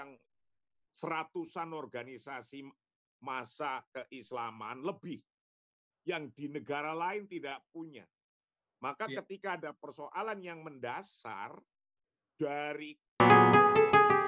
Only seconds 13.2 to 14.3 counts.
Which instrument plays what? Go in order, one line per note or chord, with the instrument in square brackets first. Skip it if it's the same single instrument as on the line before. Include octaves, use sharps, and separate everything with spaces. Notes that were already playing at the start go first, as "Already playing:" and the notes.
Already playing: [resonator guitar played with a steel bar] A#2 F#3 B3
[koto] G#4
G#4
A4
G#4
G4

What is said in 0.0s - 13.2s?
yang seratusan organisasi masa keislaman lebih yang di negara lain tidak punya. Maka ya. ketika ada persoalan yang mendasar dari